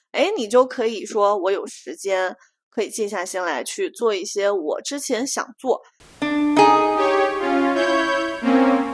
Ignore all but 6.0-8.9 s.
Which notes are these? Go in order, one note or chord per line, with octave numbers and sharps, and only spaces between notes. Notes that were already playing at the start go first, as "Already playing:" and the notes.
D4
D#4 G#4
G4 C#5
C#4 F4
E4 C#5 G6
A#3 C4 C#4